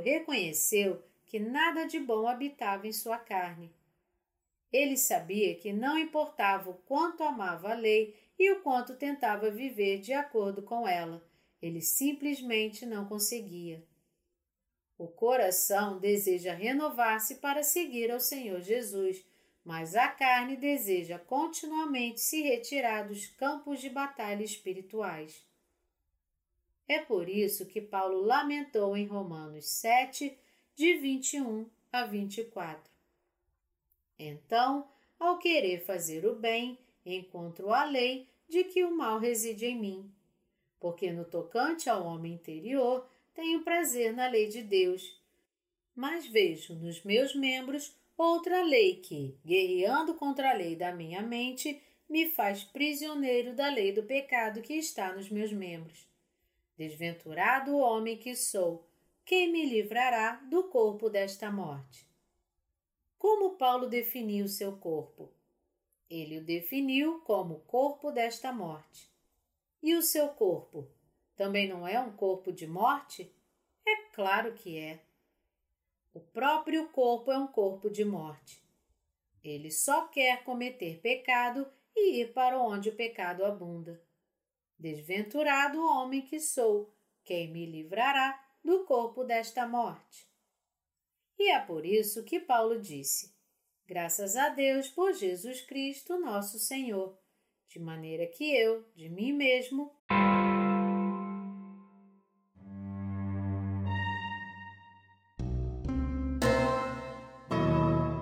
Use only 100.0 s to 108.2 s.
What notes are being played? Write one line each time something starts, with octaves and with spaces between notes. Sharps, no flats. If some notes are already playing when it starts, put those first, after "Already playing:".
G3 F4 A4 B4 C5
G2
A#5
B1
C#2 C4
C3 C4 C5
D#2 B2 F#3 E4 A4 D#5 E5